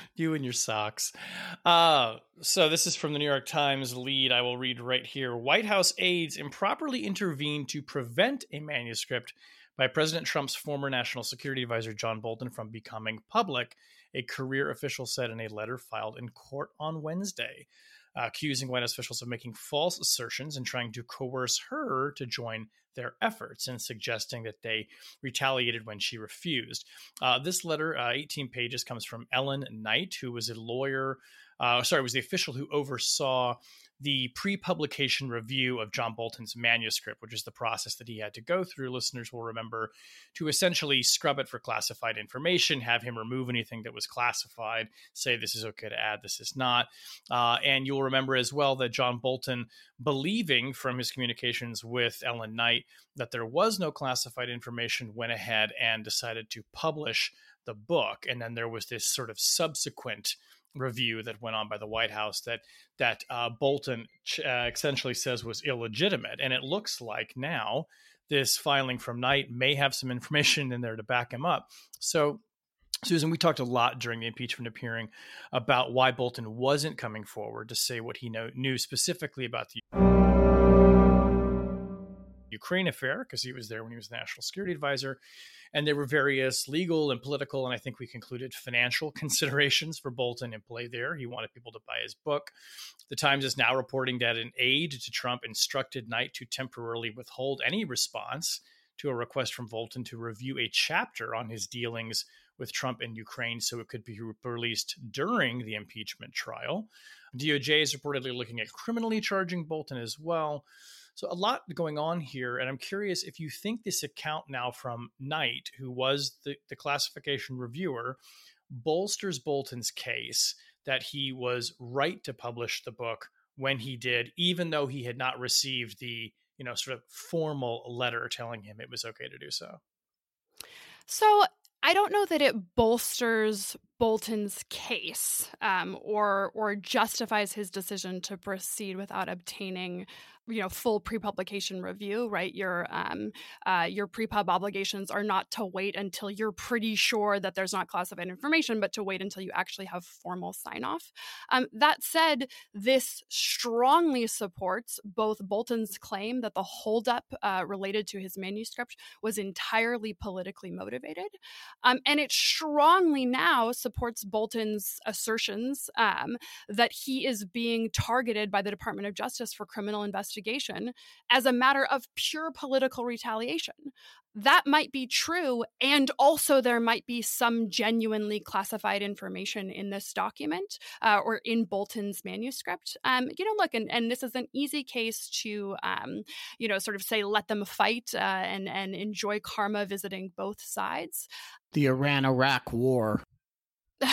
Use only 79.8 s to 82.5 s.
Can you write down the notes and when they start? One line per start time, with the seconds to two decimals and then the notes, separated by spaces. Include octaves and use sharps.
79.94 B1 F#2 G3